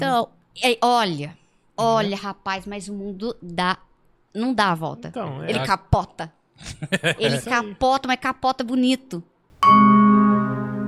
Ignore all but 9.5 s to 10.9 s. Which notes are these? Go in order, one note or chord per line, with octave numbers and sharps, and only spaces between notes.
C3 G#3 C#6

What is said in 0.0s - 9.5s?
né? Então, é, olha, olha, rapaz, mas o mundo dá, não dá a volta. Então, é. Ele capota. Ele aí. capota, mas capota bonito.